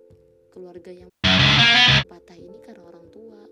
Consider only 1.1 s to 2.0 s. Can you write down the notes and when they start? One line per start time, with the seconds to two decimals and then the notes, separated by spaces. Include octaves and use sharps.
1.25 F#2
1.39 C#2 D3
1.59 A#3
1.74 B3
1.88 C#2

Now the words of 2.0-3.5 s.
patah ini karena orang tua.